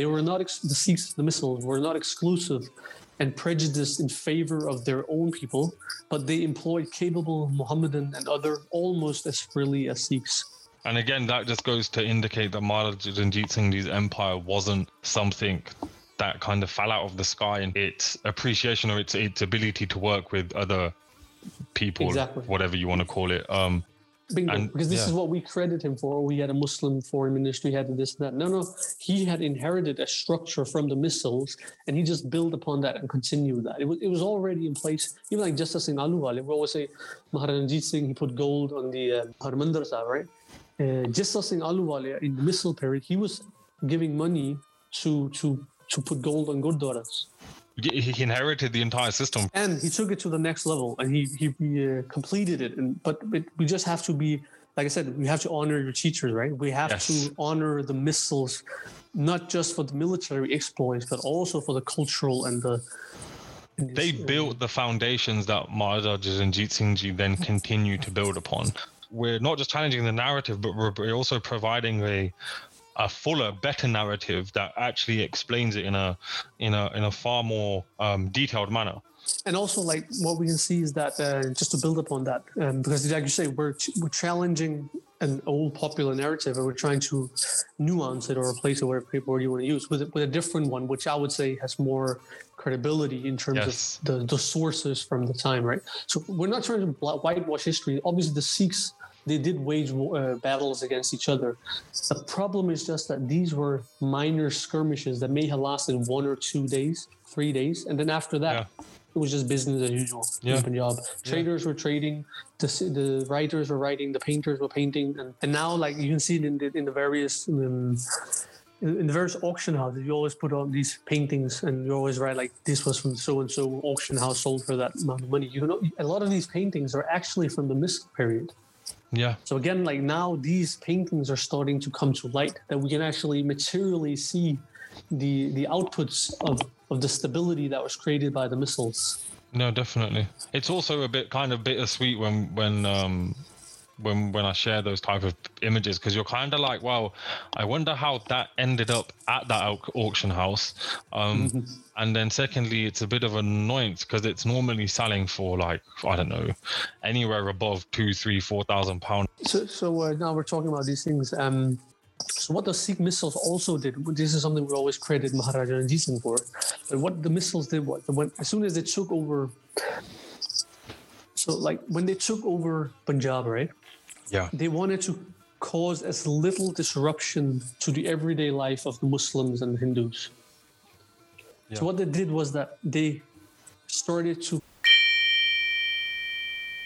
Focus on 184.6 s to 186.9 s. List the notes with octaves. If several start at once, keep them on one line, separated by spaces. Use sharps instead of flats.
A#6 D7 G7